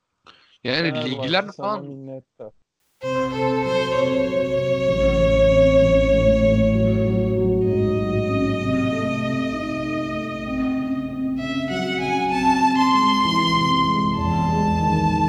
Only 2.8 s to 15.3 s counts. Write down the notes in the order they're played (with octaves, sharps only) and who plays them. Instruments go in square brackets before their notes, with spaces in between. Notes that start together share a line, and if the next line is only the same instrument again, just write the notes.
[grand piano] C3 [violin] C5
[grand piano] C3 [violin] A4
[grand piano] F#3 [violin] C5
[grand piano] C3 [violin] C#5
[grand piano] F#3
C3
A1
A1
C4
A1
A2
A2
F#3
F#3
F#3
[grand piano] G#2 [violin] D#5
[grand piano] F#3
C#4
C3
A3
C3
D#4
A3
A3
C4
C#3
C4
[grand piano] C#3 [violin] E5
[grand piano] F#3 [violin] F#5
[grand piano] C#3 [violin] G#5
[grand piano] C4 [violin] A5
[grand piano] C4
[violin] C6
[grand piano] G#3
E3
C3
G#3
[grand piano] E2 [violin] A5
[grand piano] G#3
D#3
D#3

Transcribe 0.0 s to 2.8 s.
Yani Fenerbahçe ligler sana falan minnettar.